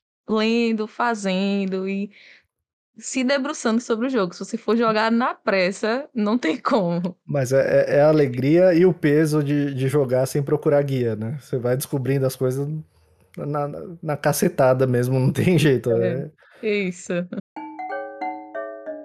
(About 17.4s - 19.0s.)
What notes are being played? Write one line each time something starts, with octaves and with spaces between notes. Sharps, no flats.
D#4 G#5
F#5
G#4 C#5 G5
D#4 F#5
G#4 C#5 E5
D4 D#5